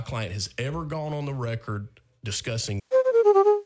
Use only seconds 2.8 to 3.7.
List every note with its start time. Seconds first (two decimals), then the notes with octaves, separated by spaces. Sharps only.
2.92 C5
3.04 C5
3.13 A#4
3.24 G#4
3.34 G4
3.44 G#4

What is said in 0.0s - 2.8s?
client has ever gone on the record discussing